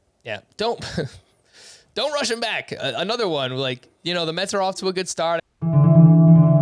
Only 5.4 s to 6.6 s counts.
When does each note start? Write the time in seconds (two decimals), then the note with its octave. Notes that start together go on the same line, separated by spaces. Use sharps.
5.61 E3
5.73 D3
5.83 E3
5.95 E3
6.27 E3
6.35 D3
6.43 E3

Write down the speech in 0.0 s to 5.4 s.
Yeah, don't don't rush him back. Uh, another one, like you know, the Mets are off to a good start.